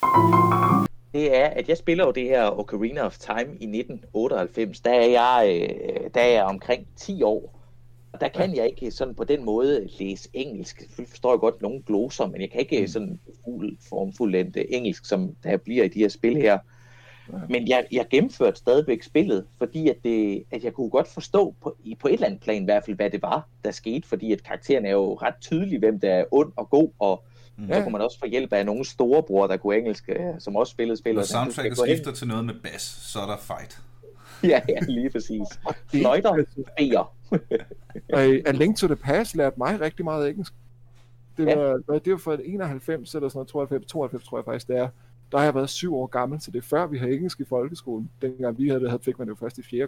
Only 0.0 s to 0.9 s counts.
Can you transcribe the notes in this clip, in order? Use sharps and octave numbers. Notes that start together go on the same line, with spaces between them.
C6
A2 F3 B5
C6
C#6
C#6
C#3 E3 G3 D6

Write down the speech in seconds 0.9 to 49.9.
det er, at jeg spiller jo det her Ocarina of Time i 1998. Der er jeg, øh, der er jeg omkring 10 år. Og der kan jeg ikke sådan på den måde læse engelsk. Jeg forstår jeg godt nogle gloser, men jeg kan ikke mm. sådan fuld formfuldt engelsk, som der bliver i de her spil her. Men jeg, jeg gennemførte stadigvæk spillet, fordi at, det, at jeg kunne godt forstå på, i, på et eller andet plan i hvert fald, hvad det var, der skete, fordi at karakteren er jo ret tydelig, hvem der er ond og god, og mm. så kunne man også få hjælp af nogle storebror, der kunne engelsk, øh, som også spillede spillet. Når soundtracket skifter til noget med bass, så er der fight. ja, ja, lige præcis. Fløjter, beer. A Link to the Past lærte mig rigtig meget engelsk. Det var, ja. det var for 91 eller sådan noget, 92, 92 tror jeg faktisk, det er der har jeg været syv år gammel, så det er før vi har engelsk i folkeskolen. Dengang vi havde det, havde, fik man det jo først i 4.